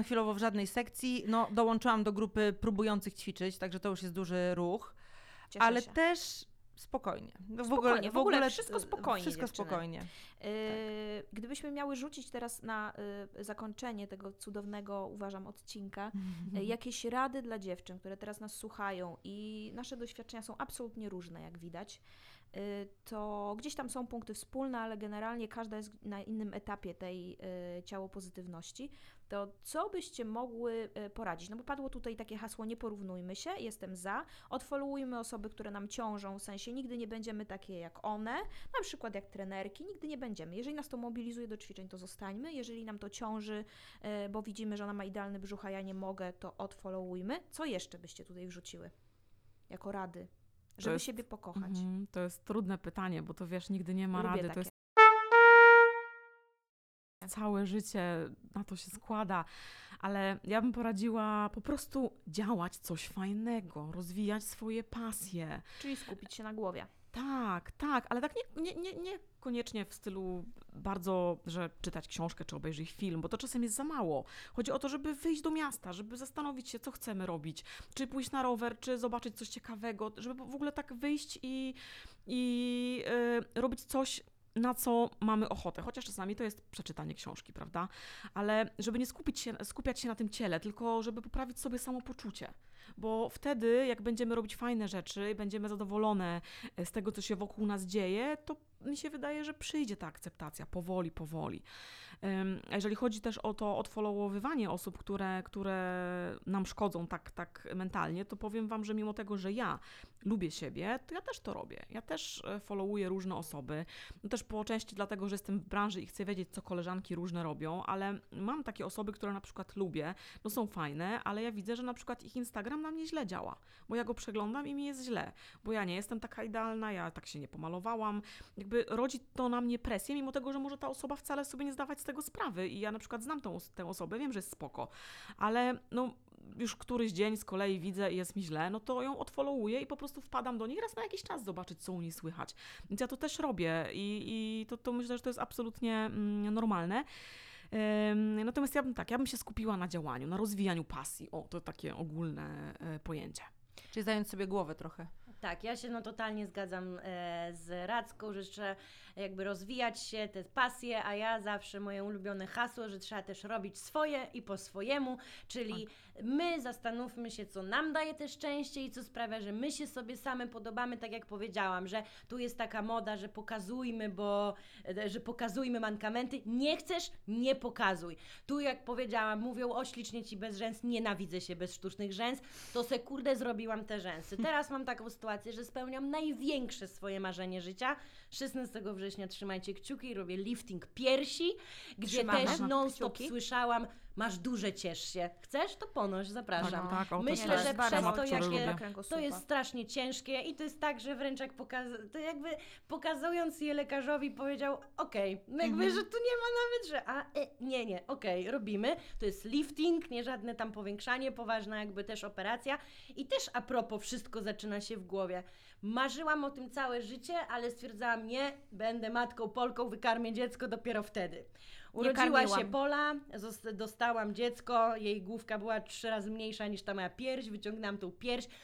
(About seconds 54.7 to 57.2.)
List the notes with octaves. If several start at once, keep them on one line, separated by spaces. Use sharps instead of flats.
A4
A#4